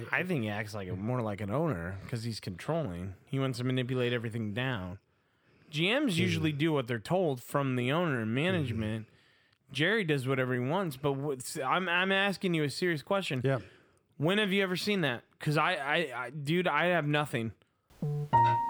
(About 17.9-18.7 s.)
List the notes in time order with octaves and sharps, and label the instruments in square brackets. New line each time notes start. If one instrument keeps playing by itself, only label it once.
[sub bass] D3
[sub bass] A#2 [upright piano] A#5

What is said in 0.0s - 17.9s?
I, I think he acts like a, more like an owner because he's controlling. He wants to manipulate everything down. GMs Hmm. usually do what they're told from the owner and management. Jerry does whatever he wants, but I'm I'm asking you a serious question. yeah. When have you ever seen that? Because I, I, I, dude, I have nothing.